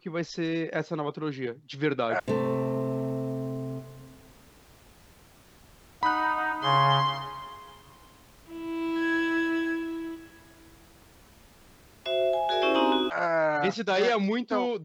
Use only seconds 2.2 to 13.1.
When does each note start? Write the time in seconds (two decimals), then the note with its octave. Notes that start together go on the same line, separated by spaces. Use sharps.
2.28 C3 A3
6.03 D#4 F#5 B5 F#6
6.63 C#3 C6
8.50 E4
8.99 G#6
12.06 F#4 C5 E5
12.33 G#5
12.49 F#4 G#4 A#4 D5 E5 G#5
12.62 C#4 E4 G4 C5 D5
12.74 C4 D#4 F#4 G4 G#5 A#5
12.92 F#4